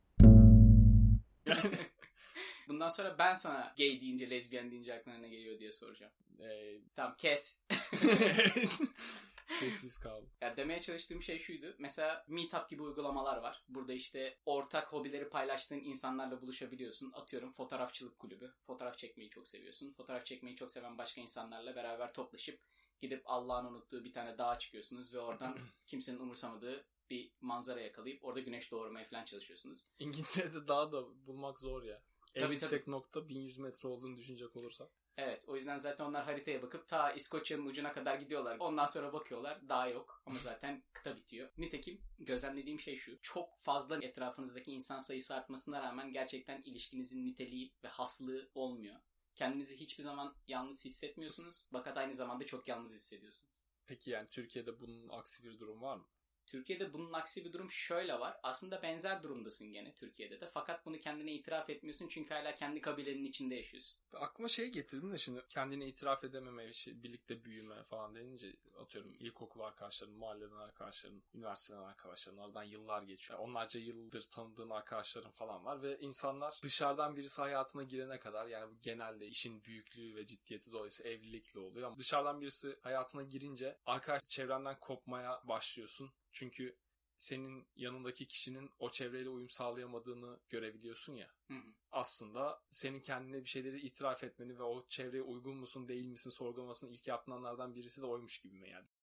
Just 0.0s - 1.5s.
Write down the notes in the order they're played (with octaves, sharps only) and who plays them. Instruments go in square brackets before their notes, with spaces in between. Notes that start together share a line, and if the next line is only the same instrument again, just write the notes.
[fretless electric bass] G1 A2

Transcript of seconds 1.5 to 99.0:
yani. Bundan sonra ben sana gay deyince, lezbiyen deyince aklına ne geliyor diye soracağım. Ee, Tamam kes. Sessiz kaldım. Ya demeye çalıştığım şey şuydu. Mesela Meetup gibi uygulamalar var. Burada işte ortak hobileri paylaştığın insanlarla buluşabiliyorsun. Atıyorum fotoğrafçılık kulübü. Fotoğraf çekmeyi çok seviyorsun. Fotoğraf çekmeyi çok seven başka insanlarla beraber toplaşıp gidip Allah'ın unuttuğu bir tane dağa çıkıyorsunuz ve oradan kimsenin umursamadığı bir manzara yakalayıp orada güneş doğurmaya falan çalışıyorsunuz. İngiltere'de dağ da bulmak zor ya. En Tabii, yüksek nokta 1100 metre olduğunu düşünecek olursak. Evet o yüzden zaten onlar haritaya bakıp ta İskoçya'nın ucuna kadar gidiyorlar. Ondan sonra bakıyorlar daha yok ama zaten kıta bitiyor. Nitekim gözlemlediğim şey şu. Çok fazla etrafınızdaki insan sayısı artmasına rağmen gerçekten ilişkinizin niteliği ve haslığı olmuyor. Kendinizi hiçbir zaman yalnız hissetmiyorsunuz. Fakat aynı zamanda çok yalnız hissediyorsunuz. Peki yani Türkiye'de bunun aksi bir durum var mı? Türkiye'de bunun aksi bir durum şöyle var. Aslında benzer durumdasın gene Türkiye'de de. Fakat bunu kendine itiraf etmiyorsun çünkü hala kendi kabilenin içinde yaşıyorsun. Aklıma şey getirdin de şimdi kendini itiraf edememe, şey, birlikte büyüme falan denince atıyorum ilkokul arkadaşların, mahalleden arkadaşların, üniversiteden arkadaşların aradan yıllar geçiyor. Yani onlarca yıldır tanıdığın arkadaşların falan var ve insanlar dışarıdan birisi hayatına girene kadar yani bu genelde işin büyüklüğü ve ciddiyeti dolayısıyla evlilikle oluyor ama dışarıdan birisi hayatına girince arkadaş çevrenden kopmaya başlıyorsun. Çünkü senin yanındaki kişinin o çevreyle uyum sağlayamadığını görebiliyorsun ya Hı hı. aslında senin kendine bir şeyleri itiraf etmeni ve o çevreye uygun musun değil misin sorgulamasını ilk yapılanlardan birisi de oymuş gibi mi yani.